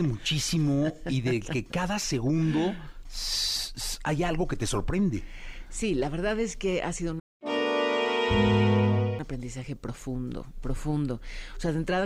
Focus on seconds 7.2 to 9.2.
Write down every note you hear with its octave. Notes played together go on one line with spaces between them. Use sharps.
A3 B3 D4 F#4 A#4 B4
G#2 B2